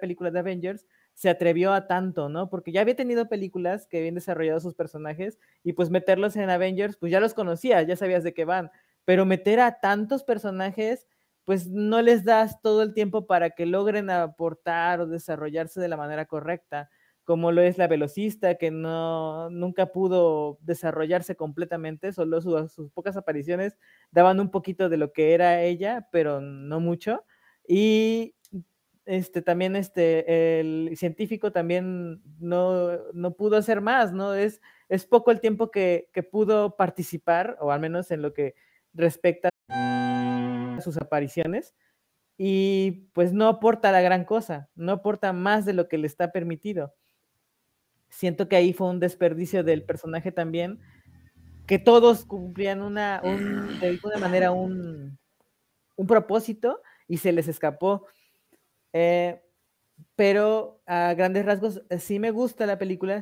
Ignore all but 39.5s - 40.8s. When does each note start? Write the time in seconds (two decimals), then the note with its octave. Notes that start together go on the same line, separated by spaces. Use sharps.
39.71 B2 B3 G5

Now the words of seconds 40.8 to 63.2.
a sus apariciones, y pues no aporta la gran cosa, no aporta más de lo que le está permitido. Siento que ahí fue un desperdicio del personaje también, que todos cumplían una, de alguna manera un, un propósito y se les escapó. Eh, pero a grandes rasgos eh, sí me gusta la película,